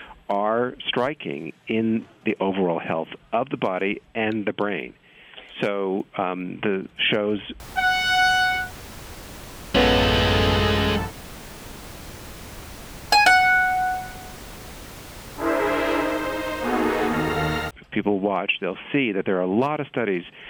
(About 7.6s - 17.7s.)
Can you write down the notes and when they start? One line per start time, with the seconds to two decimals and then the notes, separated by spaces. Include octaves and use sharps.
7.77 F#5
9.75 A1 F#2 G#3 B3 C#4 F4 A4
13.12 G#5
13.26 F#5
15.37 D4 E4 G#4 A#4 C5 E5
15.94 D#4 C5
16.60 A#3 B3 D#4 F#4 G#4 A4
17.09 D#2 D#3 A4 F5 F6 A#6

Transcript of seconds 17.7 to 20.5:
people watch, they'll see that there are a lot of studies